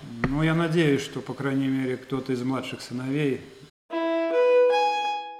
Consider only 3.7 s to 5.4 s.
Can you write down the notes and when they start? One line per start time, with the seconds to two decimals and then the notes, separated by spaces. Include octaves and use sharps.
3.91 E4
4.31 B4
4.71 G#5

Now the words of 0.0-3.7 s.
Ну, я надеюсь, что, по крайней мере, кто-то из младших сыновей